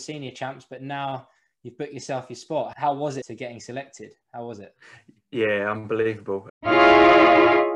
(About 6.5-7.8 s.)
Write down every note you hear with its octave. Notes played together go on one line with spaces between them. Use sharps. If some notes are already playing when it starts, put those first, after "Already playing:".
E4 F4 G#4 C#5 D#5 F5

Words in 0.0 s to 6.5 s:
senior champs, but now you've booked yourself your spot. How was it to getting selected? How was it? Yeah, unbelievable.